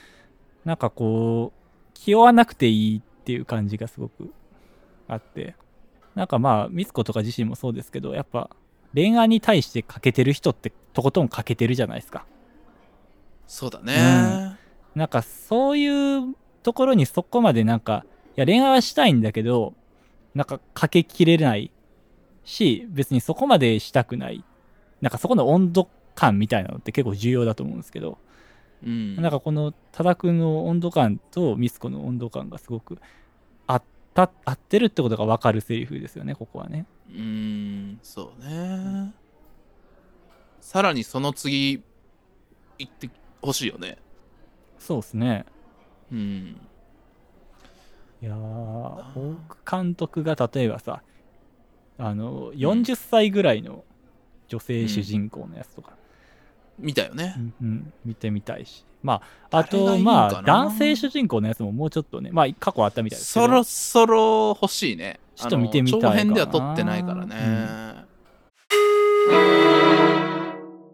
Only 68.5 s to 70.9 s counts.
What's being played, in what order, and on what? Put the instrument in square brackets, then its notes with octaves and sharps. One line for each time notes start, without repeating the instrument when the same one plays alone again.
[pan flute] G#4
[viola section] D#3 F#3 E4